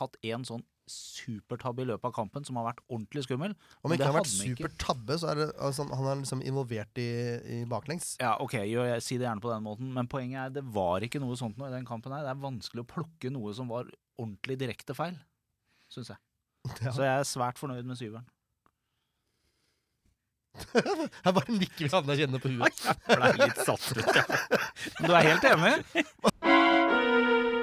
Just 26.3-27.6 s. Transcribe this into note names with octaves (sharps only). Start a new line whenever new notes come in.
C#4 E4 F5 F#5 B5 C6
B3 A#4